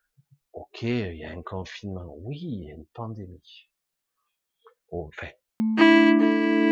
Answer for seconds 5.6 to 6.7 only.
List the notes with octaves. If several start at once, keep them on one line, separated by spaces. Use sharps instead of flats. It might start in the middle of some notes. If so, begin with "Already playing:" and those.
Already playing: A3
D4 E4
E4 A4